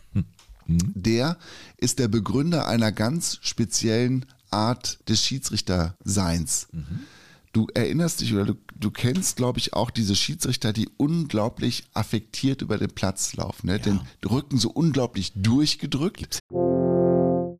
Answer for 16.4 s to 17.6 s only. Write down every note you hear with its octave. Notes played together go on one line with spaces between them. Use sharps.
F2 C3 F3